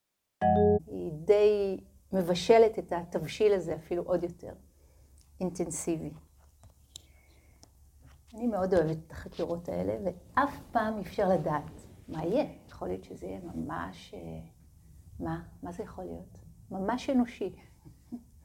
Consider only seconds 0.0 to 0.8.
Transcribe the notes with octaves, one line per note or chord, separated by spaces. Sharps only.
F#2 F3 G#3 D#5 F#5
G#4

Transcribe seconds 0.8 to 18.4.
היא די מבשלת את התבשיל הזה אפילו עוד יותר אינטנסיבי. אני מאוד אוהבת את החקירות האלה, ואף פעם אי אפשר לדעת מה יהיה. יכול להיות שזה יהיה ממש... אה, מה? מה זה יכול להיות? ממש אנושי.